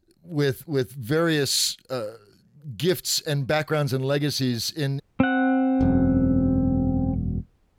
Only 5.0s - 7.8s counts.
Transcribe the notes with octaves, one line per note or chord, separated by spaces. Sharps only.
C4 F#5
E1 F#2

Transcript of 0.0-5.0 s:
with with various uh, gifts and backgrounds and legacies in